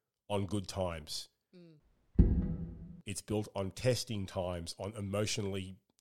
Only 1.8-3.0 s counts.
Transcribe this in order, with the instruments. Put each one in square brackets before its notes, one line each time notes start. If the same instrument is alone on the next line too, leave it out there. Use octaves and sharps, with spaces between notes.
[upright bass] E3